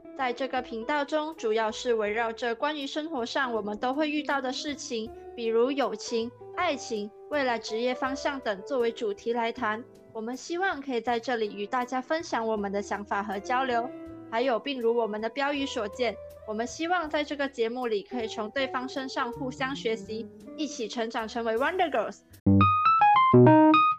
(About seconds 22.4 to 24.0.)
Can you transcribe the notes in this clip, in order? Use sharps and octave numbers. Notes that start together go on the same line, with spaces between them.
G2
D#6
E6
G#5
C6
B2
D#4
D#6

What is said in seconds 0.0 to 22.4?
在这个频道中，主要是围绕着关于生活上我们都会遇到的事情，比如友情、爱情、未来职业方向等作为主题来谈。我们希望可以在这里与大家分享我们的想法和交流。还有，并如我们的标语所见，我们希望在这个节目里可以从对方身上互相学习，一起成长，成为 Wonder Girls。